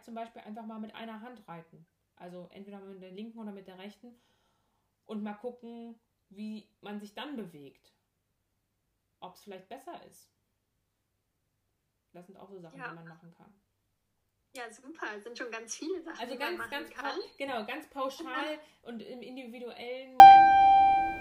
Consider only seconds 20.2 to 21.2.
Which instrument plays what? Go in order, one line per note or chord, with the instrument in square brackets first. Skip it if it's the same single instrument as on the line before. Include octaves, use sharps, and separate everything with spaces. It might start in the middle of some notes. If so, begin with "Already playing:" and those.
Already playing: [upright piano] G5